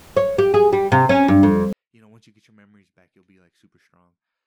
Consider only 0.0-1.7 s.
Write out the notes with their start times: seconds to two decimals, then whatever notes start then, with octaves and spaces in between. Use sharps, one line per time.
0.17 C#5
0.38 G4
0.54 G#4
0.73 G3
0.92 C3
1.09 C#4
1.28 G2
1.43 F2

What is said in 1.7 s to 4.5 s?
you know, once you get your memories back, you'll be like super strong.